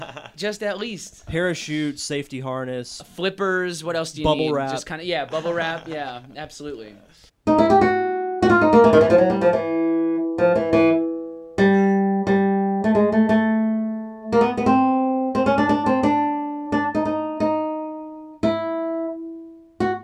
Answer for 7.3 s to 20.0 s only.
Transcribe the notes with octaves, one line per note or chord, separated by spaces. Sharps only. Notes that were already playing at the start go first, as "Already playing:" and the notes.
D#4
E4
G4
F#4
F#4
F4
D#4
A#3
E3
D#3
E3
F3
F#3
G3
F3
E3
F3
E3
E3
G3
G3
A3
G#3
A3
A3
A#3
B3
B3
C4
C4
C#4
D4
D4
C4
D4
D4
D#4
D#4
D#4
E4
F#4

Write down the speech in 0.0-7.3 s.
just at least. Parachute, safety harness, Flippers. What else do you Bubble need? wrap. Just kind of yeah, bubble wrap. Yeah, absolutely.